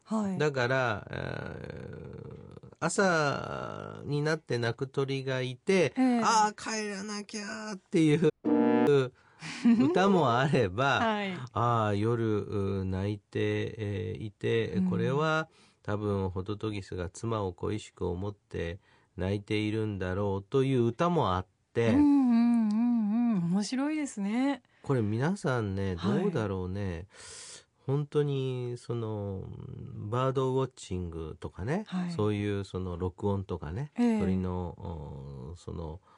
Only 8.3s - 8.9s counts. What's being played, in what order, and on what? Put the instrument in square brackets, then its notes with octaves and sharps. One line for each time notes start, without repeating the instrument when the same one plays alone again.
[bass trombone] B2 [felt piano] A#3 D4